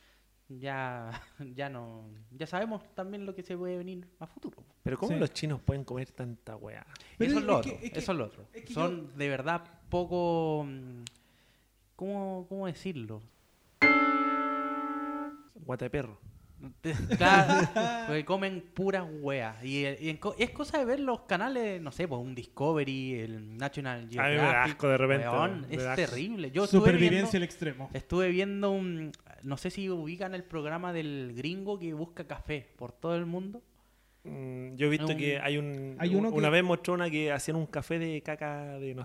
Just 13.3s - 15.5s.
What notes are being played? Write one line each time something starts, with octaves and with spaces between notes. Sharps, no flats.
C#4 D4 A4 C7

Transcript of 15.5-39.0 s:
Guata de perro. Claro, porque comen puras weas. Y, y en co- es cosa de ver los canales, no sé, pues un Discovery, el National A mí me da Geographic. asco de repente, weón, me es asco. terrible. Yo estuve Supervivencia al viendo, extremo. estuve viendo un. No sé si ubican el programa del gringo que busca café por todo el mundo. Mm, yo he visto Un- que hay un... Hay uno una que- vez mostró una que hacían un café de caca de no